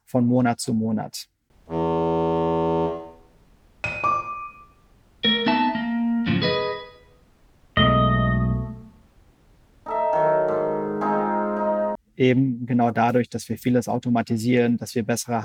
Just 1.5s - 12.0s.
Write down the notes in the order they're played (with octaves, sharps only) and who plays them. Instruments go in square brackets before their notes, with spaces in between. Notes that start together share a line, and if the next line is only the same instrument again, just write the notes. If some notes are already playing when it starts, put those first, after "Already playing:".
[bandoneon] E2
[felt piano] D#7
D6
[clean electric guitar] A3 A#4
B3 C4 D#4 E5 A5
A#3
F#2 A2 C#3 F3
G#4 B4 D#5
[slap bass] B1 G#3 [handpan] B2 A3 [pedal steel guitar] D#5
[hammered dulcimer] D#4 A4 E5
D#3 F#3
G#2
G#3 C4 D#4 F4
D#4